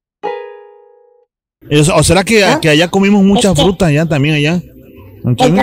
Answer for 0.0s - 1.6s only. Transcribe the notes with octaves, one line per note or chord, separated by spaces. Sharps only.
G#4 A#4 B4